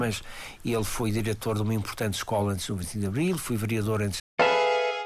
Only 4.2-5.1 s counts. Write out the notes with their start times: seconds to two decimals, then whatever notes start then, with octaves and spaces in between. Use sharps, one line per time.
4.39 G#4 A4 B4 E5 F5 A5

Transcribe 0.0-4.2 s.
mas ele foi diretor de uma importante escola antes do 25 de Abril, foi vereador antes